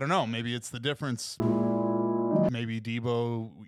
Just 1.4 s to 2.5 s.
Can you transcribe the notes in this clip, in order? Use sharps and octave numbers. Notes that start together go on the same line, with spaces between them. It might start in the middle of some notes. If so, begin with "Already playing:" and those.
Already playing: A#2 G#3 E4
D#3 F#3 D#4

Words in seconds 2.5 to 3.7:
Maybe Debo.